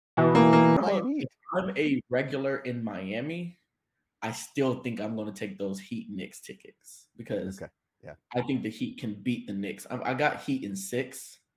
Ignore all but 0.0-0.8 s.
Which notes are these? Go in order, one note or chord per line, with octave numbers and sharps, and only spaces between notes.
B2 E3
A#3
A#3